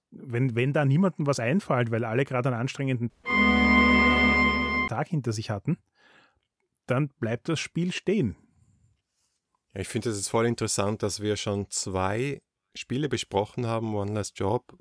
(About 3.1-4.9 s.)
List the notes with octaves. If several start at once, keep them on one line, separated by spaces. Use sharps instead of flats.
D2 G#3 B3 C6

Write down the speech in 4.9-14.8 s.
Tag hinter sich hatten, dann bleibt das Spiel stehen. Ja, ich finde es voll interessant, dass wir schon zwei Spiele besprochen haben, One Last Job